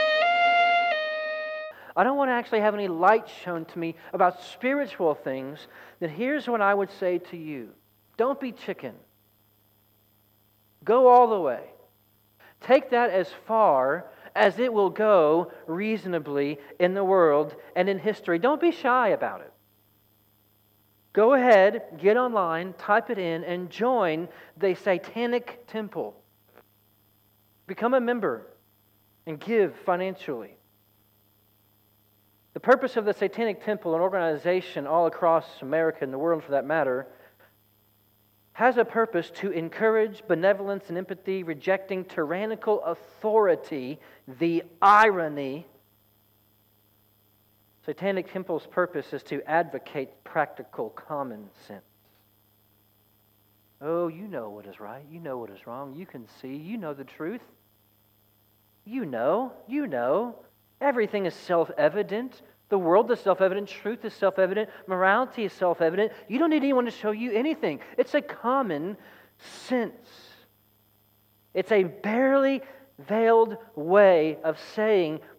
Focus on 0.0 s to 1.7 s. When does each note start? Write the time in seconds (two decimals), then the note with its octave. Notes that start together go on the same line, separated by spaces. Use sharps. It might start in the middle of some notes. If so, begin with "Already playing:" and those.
Already playing: D#5
0.22 F5
0.92 D#5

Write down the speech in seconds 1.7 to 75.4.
I don't want to actually have any light shown to me about spiritual things. Then here's what I would say to you don't be chicken. Go all the way. Take that as far as it will go reasonably in the world and in history. Don't be shy about it. Go ahead, get online, type it in, and join the Satanic Temple. Become a member and give financially. The purpose of the Satanic Temple, an organization all across America and the world for that matter, has a purpose to encourage benevolence and empathy, rejecting tyrannical authority, the irony Satanic Temple's purpose is to advocate practical common sense. Oh, you know what is right. You know what is wrong. You can see. You know the truth. You know. You know. Everything is self evident. The world is self evident. Truth is self evident. Morality is self evident. You don't need anyone to show you anything. It's a common sense. It's a barely veiled way of saying